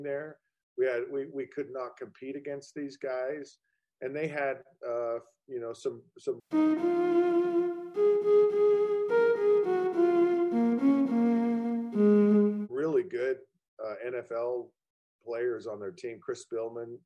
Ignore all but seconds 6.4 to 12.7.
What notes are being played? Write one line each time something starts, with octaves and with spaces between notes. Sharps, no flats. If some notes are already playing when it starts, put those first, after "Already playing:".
D#4
F4
G#4
G#4
G#4
A#4
G#4
F#4
F4
A#3
C#4
A#3
G#3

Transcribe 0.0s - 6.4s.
there. We had we we could not compete against these guys, and they had uh, you know some some